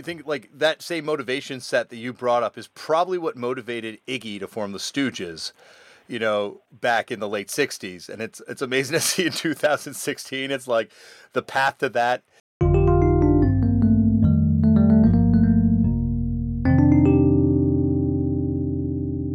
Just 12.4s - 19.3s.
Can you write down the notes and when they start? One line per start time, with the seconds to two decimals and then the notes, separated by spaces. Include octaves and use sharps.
12.61 G1 F2 D3 F4
12.74 G4
12.88 F4
13.02 D#4
13.22 D4
13.42 A1 G2 D#3 C4
13.63 A#3
13.82 A3
14.23 F2 D#3 G3
14.63 A3
14.77 G3
14.90 A3
15.03 G1 G2 F3 A#3
15.14 A#3
15.34 A3
15.44 A#3
15.84 G1 F2 C3
16.65 F2 C3 D#3 C4
16.79 D4
16.92 D#4
17.06 G4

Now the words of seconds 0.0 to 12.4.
think like that same motivation set that you brought up is probably what motivated Iggy to form the Stooges. You know, back in the late '60s, and it's it's amazing to see in 2016. It's like the path to that